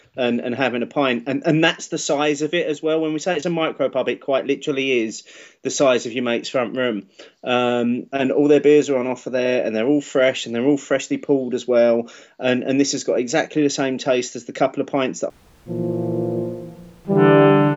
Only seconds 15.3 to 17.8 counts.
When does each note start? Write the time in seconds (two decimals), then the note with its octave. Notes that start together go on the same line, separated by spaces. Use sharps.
15.67 A#2 E3 F3
17.08 D3 E3 G3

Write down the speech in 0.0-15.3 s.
and, and having a pint, and and that's the size of it as well. When we say it's a micro pub, it quite literally is the size of your mate's front room. Um, and all their beers are on offer there, and they're all fresh, and they're all freshly pulled as well. And and this has got exactly the same taste as the couple of pints that